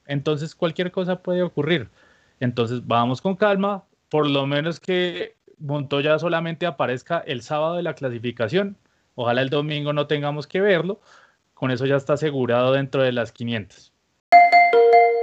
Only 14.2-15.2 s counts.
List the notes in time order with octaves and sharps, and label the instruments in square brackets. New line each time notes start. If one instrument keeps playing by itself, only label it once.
[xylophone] F5
F5
A#4
F5